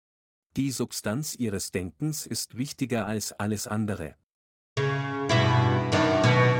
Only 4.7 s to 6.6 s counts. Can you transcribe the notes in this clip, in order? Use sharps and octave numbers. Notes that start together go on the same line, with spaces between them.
C#3
G2 B2 E4
F#2 D#3 D4
B2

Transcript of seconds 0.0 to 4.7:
Die Substanz ihres Denkens ist wichtiger als alles andere.